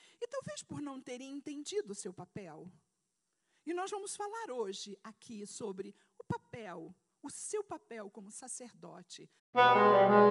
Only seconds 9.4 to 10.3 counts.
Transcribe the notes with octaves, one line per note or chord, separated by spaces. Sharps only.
B2 G3 B3
G#3
G3
G#3